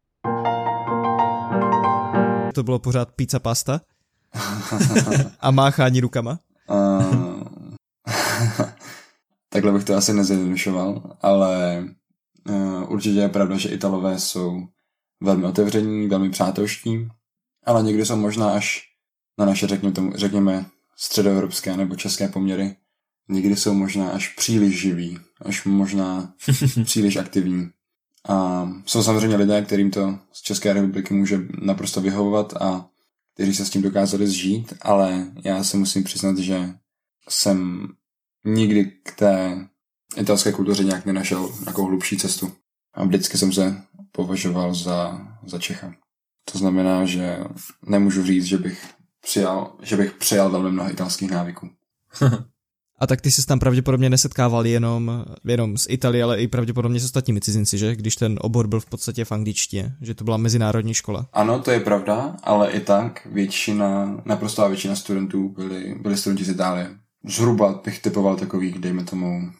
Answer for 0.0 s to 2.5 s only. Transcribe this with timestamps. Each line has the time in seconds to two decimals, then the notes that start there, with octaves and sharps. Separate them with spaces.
0.24 A#2 A#3 G5 C6
0.45 F5 A#5
0.66 F5 A#5
0.87 A#2 A#3 C6
1.04 G5 C6
1.19 F5 A#5
1.50 A#2 G3 A#3
1.61 C6
1.72 A#5
1.84 G5 C6
2.13 A#2 G3 A#3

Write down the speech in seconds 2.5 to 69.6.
to bylo pořád pizza pasta? A máchání rukama? Uh, takhle bych to asi nezjednodušoval, ale uh, určitě je pravda, že Italové jsou velmi otevření, velmi přátelští, ale někdy jsou možná až na naše, řekněme, tomu, řekněme středoevropské nebo české poměry, někdy jsou možná až příliš živí, až možná příliš aktivní. A jsou samozřejmě lidé, kterým to z České republiky může naprosto vyhovovat a kteří se s tím dokázali zžít, ale já se musím přiznat, že jsem nikdy k té italské kultuře nějak nenašel nějakou hlubší cestu. A vždycky jsem se považoval za, za Čecha. To znamená, že nemůžu říct, že bych přijal, že bych přijal velmi mnoho italských návyků. A tak ty jsi tam pravděpodobně nesetkával jenom, jenom z Itálie, ale i pravděpodobně s ostatními cizinci, že? Když ten obor byl v podstatě v angličtině, že to byla mezinárodní škola. Ano, to je pravda, ale i tak většina, naprostá většina studentů byli, byli studenti z Itálie. Zhruba bych typoval takových, dejme tomu,